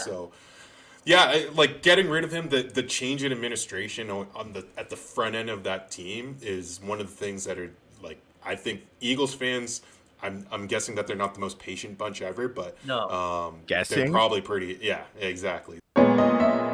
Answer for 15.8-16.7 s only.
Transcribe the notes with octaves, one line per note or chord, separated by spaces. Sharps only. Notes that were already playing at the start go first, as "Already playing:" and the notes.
A#2 G#3 B3 C#5
D#5
E5